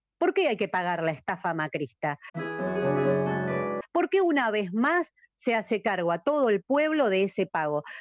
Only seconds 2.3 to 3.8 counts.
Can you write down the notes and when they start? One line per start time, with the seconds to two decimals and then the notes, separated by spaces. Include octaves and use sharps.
2.34 E3 E4 G#4
2.58 F#2
2.66 F#4
2.75 G#4
2.81 C#3 D4 F#4
2.95 E4 G#4
3.03 F#2
3.26 G#2 F#4 A4
3.47 G#2 B4 D5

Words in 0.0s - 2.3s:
¿Por qué hay que pagar la estafa macrista?